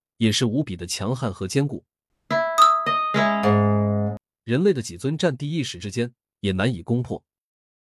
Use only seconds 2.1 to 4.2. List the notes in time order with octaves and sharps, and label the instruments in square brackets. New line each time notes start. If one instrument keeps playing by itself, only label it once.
[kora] E4
[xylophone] D#6 E6
[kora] D#5
G#3 C#4 E4
[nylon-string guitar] G#2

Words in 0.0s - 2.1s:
也是无比的强悍和坚固，